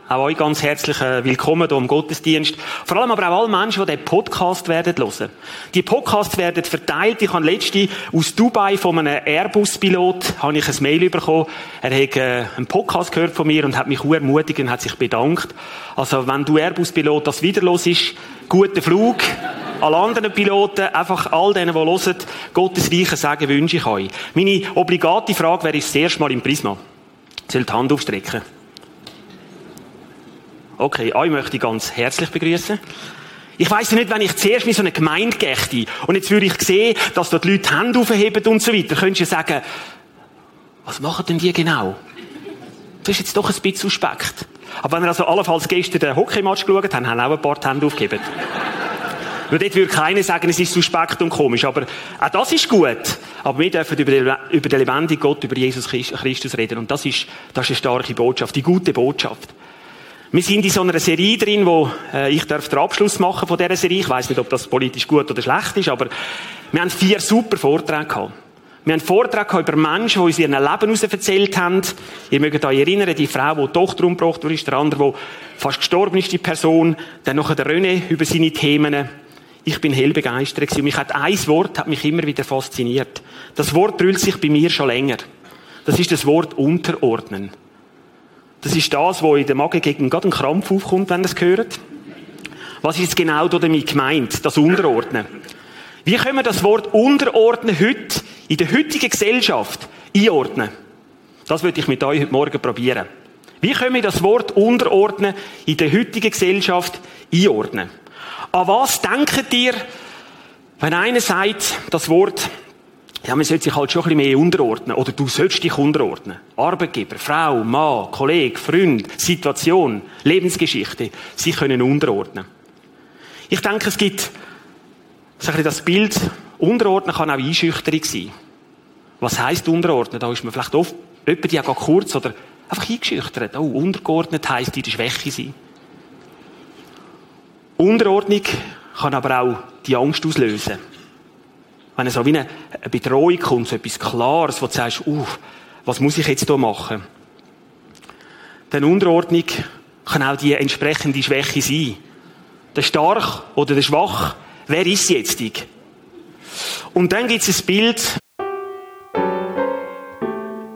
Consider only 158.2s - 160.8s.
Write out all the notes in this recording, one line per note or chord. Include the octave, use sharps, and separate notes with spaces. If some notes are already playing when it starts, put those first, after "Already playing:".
F#4 G4
F#3 G3 C#4 A4 B4
C#4 B4 C5 A#5
A3 G4